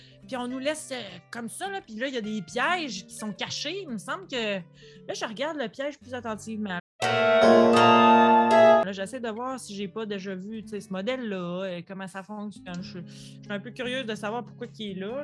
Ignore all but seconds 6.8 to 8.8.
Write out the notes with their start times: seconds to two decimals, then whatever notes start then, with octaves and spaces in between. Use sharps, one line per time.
7.02 A3 A#3 E5 F#5
7.42 A#2 G#3 C#5
7.73 A3 A#3 A5 D#6
8.51 G#4 E5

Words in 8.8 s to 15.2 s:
Là, j'essaie de voir si j'ai pas déjà vu ce modèle-là, euh, comment ça fonctionne. Je, je suis un peu curieuse de savoir pourquoi il est là.